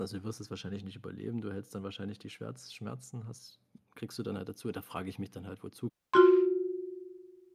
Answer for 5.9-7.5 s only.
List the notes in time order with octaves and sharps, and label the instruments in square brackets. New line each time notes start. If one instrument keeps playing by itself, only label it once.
[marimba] F4 F#4 C6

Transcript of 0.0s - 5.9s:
also, du wirst es wahrscheinlich nicht überleben, du hältst dann wahrscheinlich die Schmerz Schmerzen hast kriegst du dann halt dazu. Da frage ich mich dann halt, wozu?